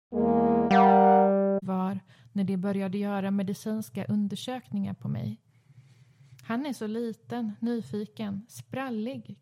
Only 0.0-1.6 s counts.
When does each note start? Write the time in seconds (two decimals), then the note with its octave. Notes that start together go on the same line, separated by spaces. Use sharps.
0.14 E2 G#3 A#3
0.71 G3 A#4 F5 F#5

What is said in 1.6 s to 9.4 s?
var när de började göra medicinska undersökningar på mig. Han är så liten, nyfiken, sprallig,